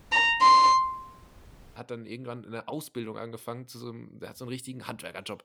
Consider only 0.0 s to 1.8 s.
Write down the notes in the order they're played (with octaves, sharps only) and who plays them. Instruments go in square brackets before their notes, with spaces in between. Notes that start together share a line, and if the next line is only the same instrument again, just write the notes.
[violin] A#5
C6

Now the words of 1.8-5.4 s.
hat dann irgendwann eine Ausbildung angefangen zu so einem, der hat so einen richtigen Handwerkerjob